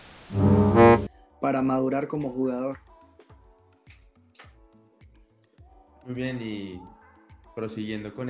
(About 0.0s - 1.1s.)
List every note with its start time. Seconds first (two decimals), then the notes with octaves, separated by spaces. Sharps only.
0.33 C#2 G2
0.73 A#2